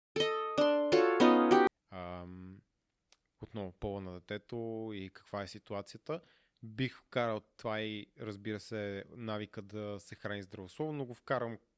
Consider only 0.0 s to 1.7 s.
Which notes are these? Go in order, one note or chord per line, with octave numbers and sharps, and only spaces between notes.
A4 D#5
D4 C6
F4 F#4 A4 C#5
B3 C#4 D#4 F4
F#4 G4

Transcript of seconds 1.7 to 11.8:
ам, отново пола на детето и каква е ситуацията. Бих вкарал това и разбира се навика да се храни здравословно, но го вкарам